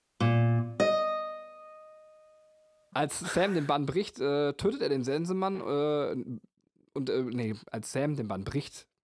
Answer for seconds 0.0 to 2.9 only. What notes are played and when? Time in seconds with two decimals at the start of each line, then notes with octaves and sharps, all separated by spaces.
0.20 A#2
0.80 D#5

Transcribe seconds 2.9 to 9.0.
Als Sam den Bann bricht, äh, tötet er den Sensemann äh, und äh, nee, als Sam den Bann bricht,